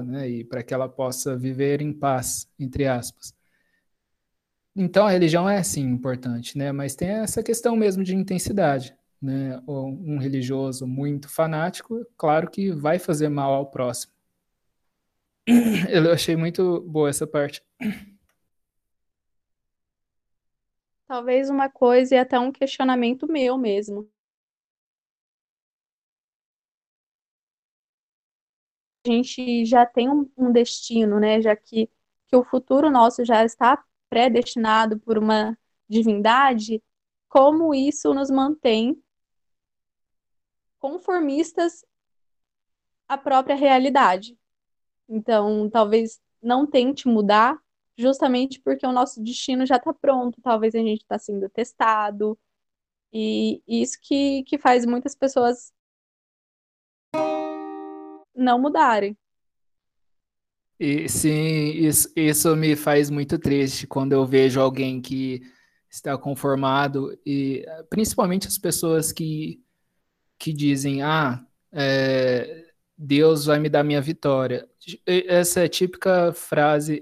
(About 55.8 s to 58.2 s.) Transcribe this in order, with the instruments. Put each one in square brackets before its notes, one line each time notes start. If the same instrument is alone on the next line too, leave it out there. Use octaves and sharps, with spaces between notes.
[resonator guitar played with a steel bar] D#4 G4